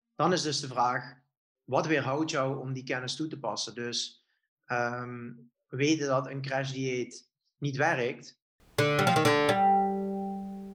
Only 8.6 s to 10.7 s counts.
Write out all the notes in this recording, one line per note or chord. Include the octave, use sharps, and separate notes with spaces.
D3
G3
F3
D#3
D3
G3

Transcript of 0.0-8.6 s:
dan is dus de vraag, wat weerhoudt jou om die kennis toe te passen? Dus um, weten dat een crashdieet niet werkt,